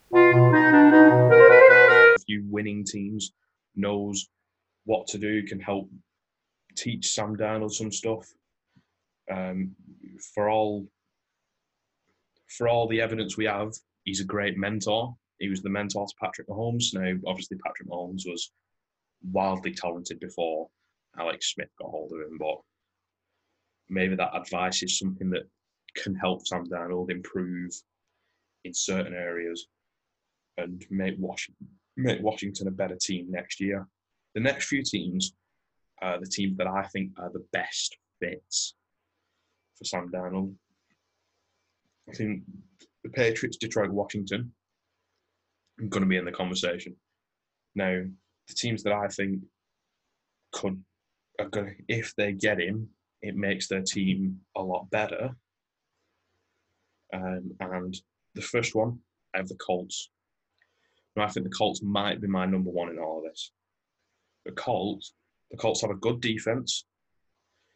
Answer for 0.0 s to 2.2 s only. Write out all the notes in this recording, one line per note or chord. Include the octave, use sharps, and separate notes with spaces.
B2 F4
B2
B2 D#4
B2 D4
B2 D#4
B2
B2 A#4
C5
B2 B4
C5
B2 B4
B2 A#4